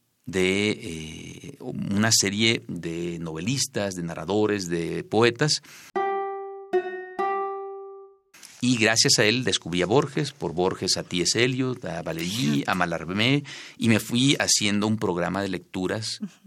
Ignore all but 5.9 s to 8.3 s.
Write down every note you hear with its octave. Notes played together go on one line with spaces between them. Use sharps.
G4
F#4
G4